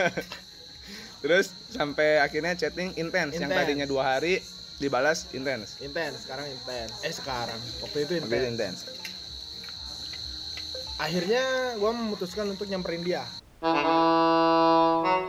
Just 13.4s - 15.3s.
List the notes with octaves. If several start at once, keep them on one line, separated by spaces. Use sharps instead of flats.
E3
D3
E3
F#3